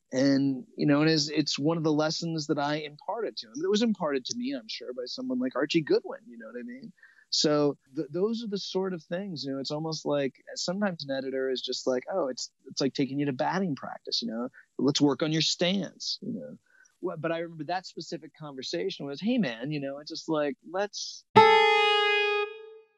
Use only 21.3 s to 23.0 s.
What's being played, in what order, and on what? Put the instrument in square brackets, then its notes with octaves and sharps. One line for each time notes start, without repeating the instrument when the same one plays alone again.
[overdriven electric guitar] G#4 [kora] A4